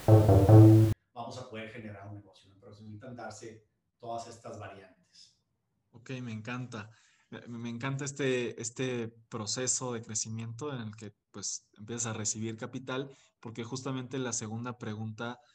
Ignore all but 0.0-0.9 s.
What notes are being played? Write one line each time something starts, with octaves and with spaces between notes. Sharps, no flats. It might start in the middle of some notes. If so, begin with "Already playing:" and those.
A2
G2
A2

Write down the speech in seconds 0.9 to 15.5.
vamos a poder generar un negocio, pero se necesitan darse todas estas variantes. Ok, me encanta. Me encanta este, este proceso de crecimiento en el que pues empiezas a recibir capital, porque justamente la segunda pregunta